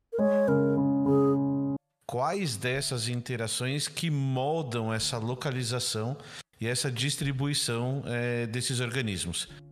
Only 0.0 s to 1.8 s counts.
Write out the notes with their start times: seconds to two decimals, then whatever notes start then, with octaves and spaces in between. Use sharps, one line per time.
0.13 A#4
0.18 G#3 C#5
0.48 C#3 A#4
0.77 C#3
1.06 C#3 G#4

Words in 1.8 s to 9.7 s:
Quais dessas interações que moldam essa localização e essa distribuição é, desses organismos?